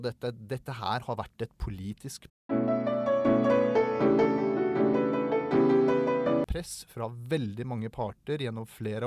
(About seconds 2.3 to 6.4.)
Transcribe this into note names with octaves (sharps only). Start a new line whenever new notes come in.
B2 A3 C#4 E4
E5
D5
C#5
B2 A3 C#4 E4 C#5
C#5
B4
A4
C#3 E3 A3 D4 G4
A4
G4
F#4
C#3 E3 A3 D4 G4
B4
B4
A4
C#3 E3 B3 G4
G4
B4
B4
C#3 E3 B3 D5